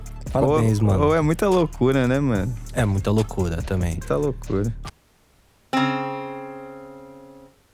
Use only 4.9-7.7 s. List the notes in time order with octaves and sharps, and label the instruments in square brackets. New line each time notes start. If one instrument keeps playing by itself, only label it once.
[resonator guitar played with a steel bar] C#3 C4